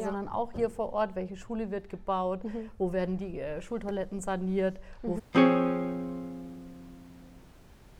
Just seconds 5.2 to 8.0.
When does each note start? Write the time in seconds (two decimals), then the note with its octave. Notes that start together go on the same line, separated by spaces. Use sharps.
5.35 F3 C4 G#4 C#5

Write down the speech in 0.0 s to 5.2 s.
sondern auch hier vor Ort, welche Schule wird gebaut, Mhm. wo werden die äh, Schultoiletten saniert, wo Mhm.